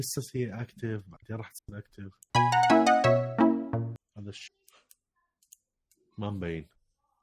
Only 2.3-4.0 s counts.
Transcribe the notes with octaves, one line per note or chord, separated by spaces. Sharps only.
B2 G#5 B5
F#5 A#5
F#5
A#3 C#4 E4 E5 G#5
D#5 F#5
B2 C#5 E5
A#3 C#4 E4
A#2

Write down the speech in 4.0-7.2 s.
هذا الشيء ما مبين